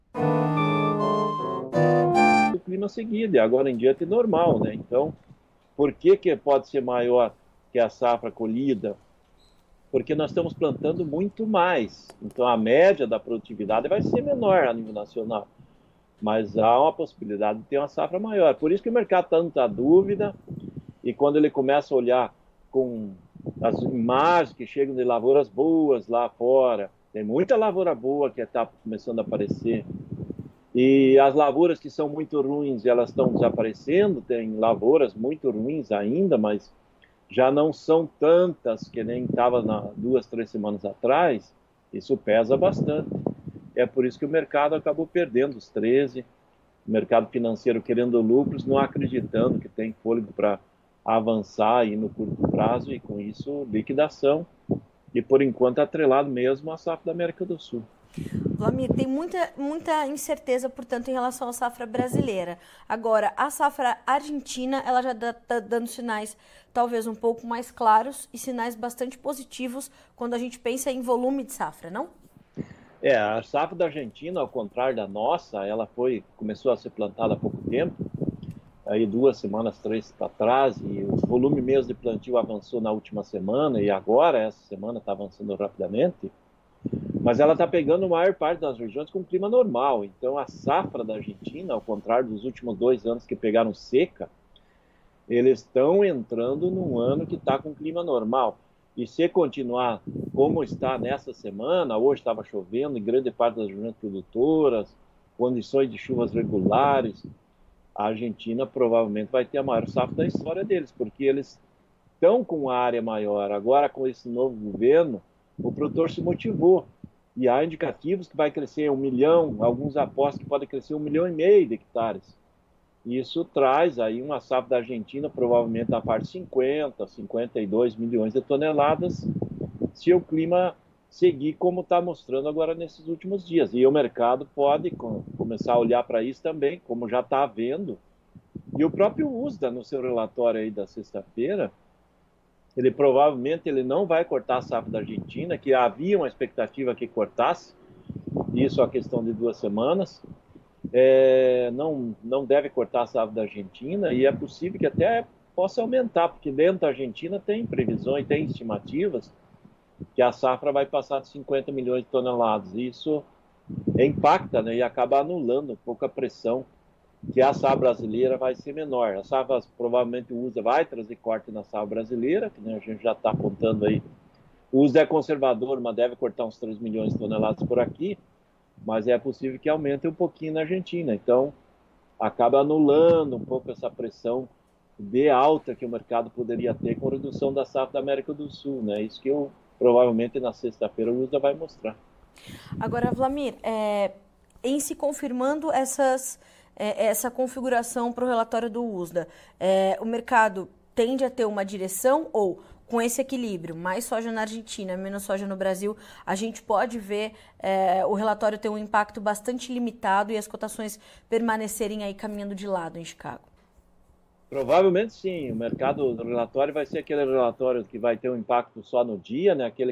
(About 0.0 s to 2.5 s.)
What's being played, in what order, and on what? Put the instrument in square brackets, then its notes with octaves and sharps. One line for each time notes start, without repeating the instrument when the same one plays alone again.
[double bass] D#3 D4 [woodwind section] A3 B4 F#5 [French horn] A#3
[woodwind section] A2 D6 [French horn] G#3
[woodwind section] F#3 G3 A3 [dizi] C6
[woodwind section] A2 F#3 B3 [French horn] C3
[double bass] D#3 [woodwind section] B3 [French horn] F4 [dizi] D5
[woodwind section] C#2 [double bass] A3 D4 [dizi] G5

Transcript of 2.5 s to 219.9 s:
o clima seguir, e agora em diante é normal, né? Então, por que, que pode ser maior que a safra colhida? Porque nós estamos plantando muito mais. Então, a média da produtividade vai ser menor a nível nacional. Mas há uma possibilidade de ter uma safra maior. Por isso que o mercado está tanta dúvida, e quando ele começa a olhar com as imagens que chegam de lavouras boas lá fora, tem muita lavoura boa que está começando a aparecer. E as lavouras que são muito ruins, elas estão desaparecendo. Tem lavouras muito ruins ainda, mas já não são tantas que nem estava duas, três semanas atrás. Isso pesa bastante. É por isso que o mercado acabou perdendo os 13, o mercado financeiro querendo lucros, não acreditando que tem fôlego para avançar aí no curto prazo e com isso liquidação e por enquanto atrelado mesmo à safra da América do Sul. Tem muita, muita incerteza, portanto, em relação à safra brasileira. Agora, a safra argentina, ela já está dando sinais talvez um pouco mais claros e sinais bastante positivos quando a gente pensa em volume de safra, não? É, a safra da Argentina, ao contrário da nossa, ela foi começou a ser plantada há pouco tempo, aí duas semanas, três para trás, e o volume mesmo de plantio avançou na última semana e agora essa semana está avançando rapidamente. Mas ela está pegando a maior parte das regiões com clima normal. Então a safra da Argentina, ao contrário dos últimos dois anos que pegaram seca, eles estão entrando num ano que está com clima normal. E se continuar como está nessa semana, hoje estava chovendo em grande parte das regiões produtoras, condições de chuvas regulares, a Argentina provavelmente vai ter a maior safra da história deles, porque eles estão com uma área maior. Agora, com esse novo governo, o produtor se motivou. E há indicativos que vai crescer um milhão, alguns apostam que pode crescer um milhão e meio de hectares. Isso traz aí uma safra da Argentina, provavelmente a parte de 50, 52 milhões de toneladas, se o clima seguir como está mostrando agora nesses últimos dias. E o mercado pode começar a olhar para isso também, como já está vendo. E o próprio USDA, no seu relatório aí da sexta-feira, ele provavelmente ele não vai cortar a safra da Argentina, que havia uma expectativa que cortasse, isso a questão de duas semanas. É, não, não deve cortar a safra da Argentina e é possível que até possa aumentar, porque dentro da Argentina tem previsões, tem estimativas que a safra vai passar de 50 milhões de toneladas. Isso impacta né, e acaba anulando um pouco a pressão que a safra brasileira vai ser menor. A safra provavelmente usa vai trazer corte na safra brasileira, que né, a gente já está apontando aí. O uso é conservador, mas deve cortar uns 3 milhões de toneladas por aqui, mas é possível que aumente um pouquinho na Argentina. Então, acaba anulando um pouco essa pressão de alta que o mercado poderia ter com redução da safra da América do Sul. Né? Isso que eu, provavelmente na sexta-feira o USDA vai mostrar. Agora, Vlamir, é, em se confirmando essas é, essa configuração para o relatório do USDA. É, o mercado tende a ter uma direção ou com esse equilíbrio, mais soja na Argentina, menos soja no Brasil, a gente pode ver é, o relatório ter um impacto bastante limitado e as cotações permanecerem aí caminhando de lado em Chicago? Provavelmente sim. O mercado do relatório vai ser aquele relatório que vai ter um impacto só no dia, né? Aquele